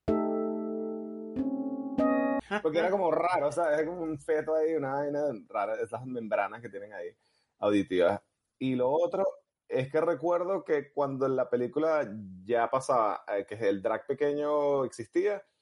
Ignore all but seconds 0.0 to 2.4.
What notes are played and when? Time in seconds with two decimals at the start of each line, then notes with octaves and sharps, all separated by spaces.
0.08 A3 D#4 G4 A4 E5
1.36 C4 C#4
1.98 B3 C#4 C#5 D#5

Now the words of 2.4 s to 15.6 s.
porque era como raro, o sea, es como un feto ahí, una vaina rara, esas membranas que tienen ahí auditivas. Y lo otro es que recuerdo que cuando en la película ya pasaba, eh, que el drag pequeño existía,